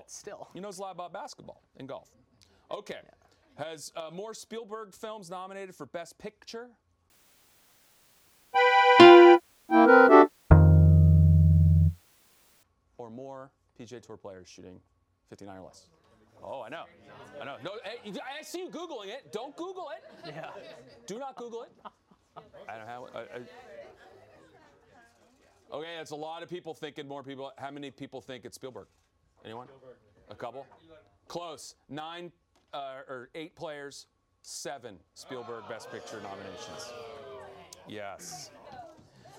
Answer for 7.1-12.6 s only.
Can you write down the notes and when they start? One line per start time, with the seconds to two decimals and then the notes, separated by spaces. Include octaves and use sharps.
8.55 B4 G5 B5
9.00 F4
9.72 A#3 E4 G5
9.86 C4 A#4 B4
10.09 D4 F#4 G4 A4 E5
10.51 F2 D#3